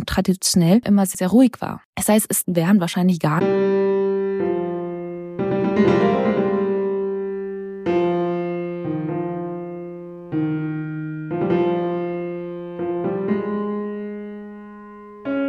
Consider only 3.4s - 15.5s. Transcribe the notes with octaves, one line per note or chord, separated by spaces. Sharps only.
G3
F3
G3
G3
G3
G#3
F3
G3
A#3
C4
G#3
G3
F3
D#3
F3
D#3
F3
G3
F3
F3
G3
G#3
C#4